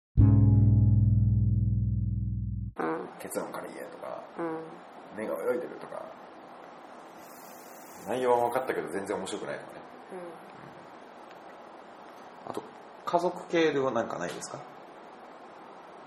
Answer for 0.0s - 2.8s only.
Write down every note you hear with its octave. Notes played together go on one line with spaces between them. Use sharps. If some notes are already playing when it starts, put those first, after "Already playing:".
B1 G#2 C#4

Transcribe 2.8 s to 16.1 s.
結論から言えとかうん目が泳いでるとか内容は分かったけど全然面白くないとかね。あと家族系ではなんかないですか？